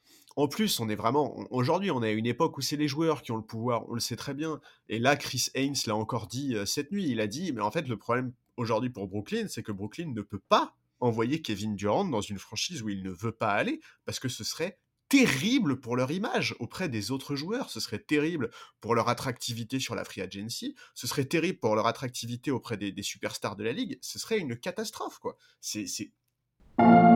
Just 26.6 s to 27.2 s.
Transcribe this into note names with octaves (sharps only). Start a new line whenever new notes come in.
A#2 F3 A3 F5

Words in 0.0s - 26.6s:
en plus, on est vraiment. Aujourd'hui, on est à une époque où c'est les joueurs qui ont le pouvoir, on le sait très bien. Et là, Chris Haynes l'a encore dit euh, cette nuit. Il a dit, mais en fait, le problème aujourd'hui pour Brooklyn, c'est que Brooklyn ne peut pas envoyer Kevin Durant dans une franchise où il ne veut pas aller parce que ce serait terrible pour leur image auprès des autres joueurs, ce serait terrible pour leur attractivité sur la free agency, ce serait terrible pour leur attractivité auprès des, superstars de la ligue, ce serait une catastrophe quoi. C'est